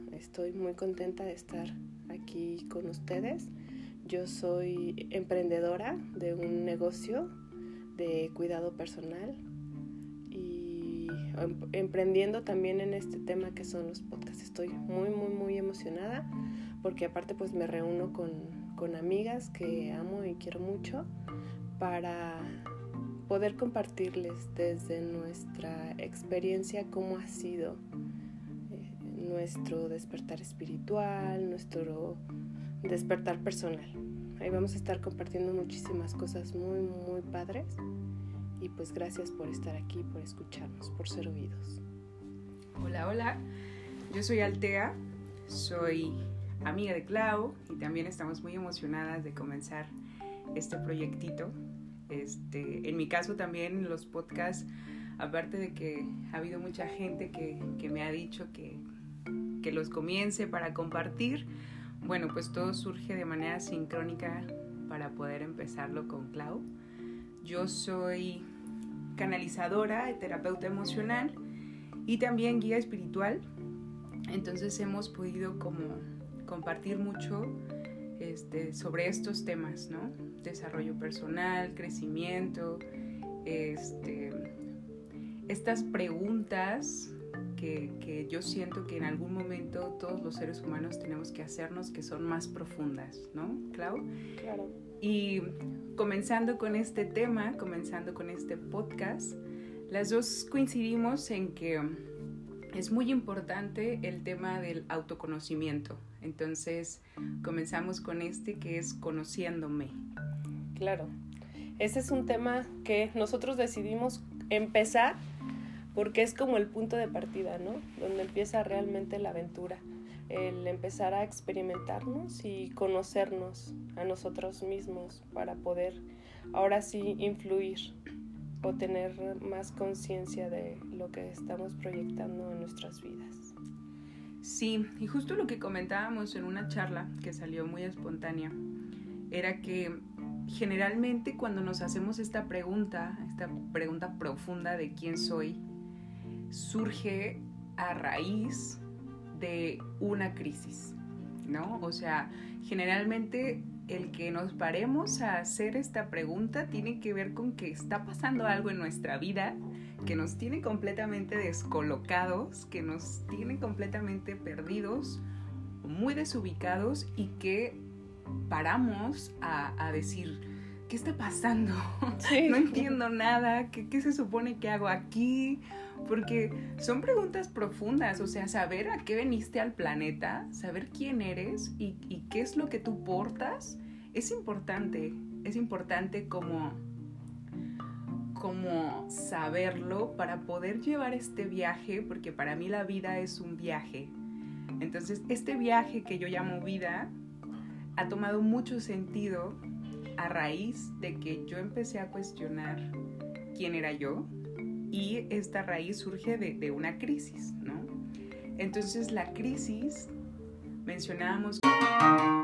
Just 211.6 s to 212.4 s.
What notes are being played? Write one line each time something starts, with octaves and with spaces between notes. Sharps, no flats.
C#4 A#4
A#3
D#3
D#3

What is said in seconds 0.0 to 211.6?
Estoy muy contenta de estar aquí con ustedes. Yo soy emprendedora de un negocio de cuidado personal y em, emprendiendo también en este tema que son los podcasts. Estoy muy, muy, muy emocionada porque aparte pues me reúno con, con amigas que amo y quiero mucho para poder compartirles desde nuestra experiencia cómo ha sido eh, nuestro despertar espiritual, nuestro despertar personal. Ahí vamos a estar compartiendo muchísimas cosas muy, muy padres. Y pues gracias por estar aquí, por escucharnos, por ser oídos. Hola, hola. Yo soy Altea, soy amiga de Clau y también estamos muy emocionadas de comenzar este proyectito. Este, en mi caso también los podcasts, aparte de que ha habido mucha gente que, que me ha dicho que, que los comience para compartir, bueno, pues todo surge de manera sincrónica para poder empezarlo con Clau. Yo soy canalizadora, terapeuta emocional y también guía espiritual. Entonces hemos podido como compartir mucho este, sobre estos temas, ¿no? Desarrollo personal, crecimiento, este, estas preguntas que, que, yo siento que en algún momento todos los seres humanos tenemos que hacernos que son más profundas, ¿no, Clau? Claro. Y comenzando con este tema, comenzando con este podcast, las dos coincidimos en que es muy importante el tema del autoconocimiento. Entonces, comenzamos con este que es conociéndome. Claro. Ese es un tema que nosotros decidimos empezar porque es como el punto de partida, ¿no? Donde empieza realmente la aventura. El empezar a experimentarnos y conocernos a nosotros mismos para poder ahora sí influir o tener más conciencia de lo que estamos proyectando en nuestras vidas. Sí, y justo lo que comentábamos en una charla que salió muy espontánea, era que generalmente cuando nos hacemos esta pregunta, esta pregunta profunda de quién soy, surge a raíz de una crisis, ¿no? O sea, generalmente el que nos paremos a hacer esta pregunta tiene que ver con que está pasando algo en nuestra vida que nos tiene completamente descolocados, que nos tiene completamente perdidos, muy desubicados y que paramos a, decir, ¿qué está pasando? no entiendo nada, ¿Qué, ¿qué se supone que hago aquí? Porque son preguntas profundas, o sea, saber a qué veniste al planeta, saber quién eres y, y qué es lo que tú portas, es importante, es importante como como saberlo para poder llevar este viaje, porque para mí la vida es un viaje. Entonces, este viaje que yo llamo vida ha tomado mucho sentido a raíz de que yo empecé a cuestionar quién era yo y esta raíz surge de, una crisis, ¿no? Entonces, la crisis mencionábamos